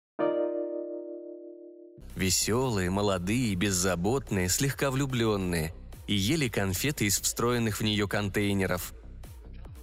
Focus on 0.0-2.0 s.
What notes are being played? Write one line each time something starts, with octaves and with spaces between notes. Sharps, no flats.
D#4 F4 A#4 D5 D#5